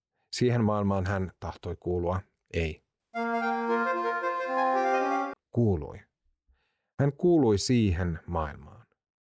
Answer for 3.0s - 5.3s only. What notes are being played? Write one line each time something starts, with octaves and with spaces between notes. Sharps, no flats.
A#3 F5
F5
A#3 G5
F4 A#4
C5
F4
A#4
F4 C5
C5
C4
G#5
G4 G5
F5
D#5
C#4
F5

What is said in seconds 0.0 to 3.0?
Siihen maailmaan hän tahtoi kuulua. Ei,